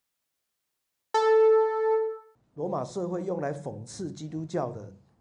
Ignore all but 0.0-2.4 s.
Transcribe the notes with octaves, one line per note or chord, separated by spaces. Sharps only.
A4